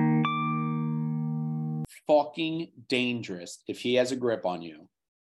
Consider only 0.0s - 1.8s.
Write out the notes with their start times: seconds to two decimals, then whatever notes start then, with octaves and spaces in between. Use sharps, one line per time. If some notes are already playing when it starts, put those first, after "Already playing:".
Already playing: D#3 A#3
0.25 D6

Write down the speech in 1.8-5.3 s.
fucking dangerous if he has a grip on you